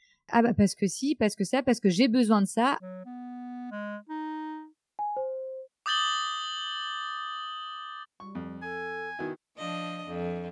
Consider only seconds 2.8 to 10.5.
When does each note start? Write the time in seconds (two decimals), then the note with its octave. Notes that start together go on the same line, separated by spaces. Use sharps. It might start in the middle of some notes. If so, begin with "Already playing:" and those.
2.81 F#3
3.05 B3
3.71 G#3
4.09 D#4
4.99 G#5
5.17 C5
5.86 D6 D#6 G6 A6 F#7 G7
8.20 G3 C#6
8.35 F2
8.62 A4 G#5
9.19 D#3 B3 E4 F#4
9.57 F3 D4 D#5
10.08 F2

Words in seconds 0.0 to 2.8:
Ah bah parce que si, parce que ça, parce que j'ai besoin de ça.